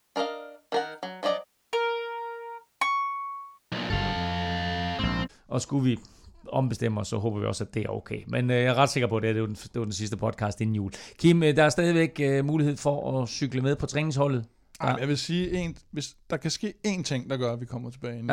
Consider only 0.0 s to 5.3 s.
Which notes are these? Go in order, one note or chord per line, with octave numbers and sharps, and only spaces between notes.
D4 A#4 D5 D#5 F5
D#3 A#4 F#5
F#3
F3 F#3 F4 D5 D#5
A#4
C#6
B1 A#2
F#1 G2 A4 F5
F2
A#1 G#2 C4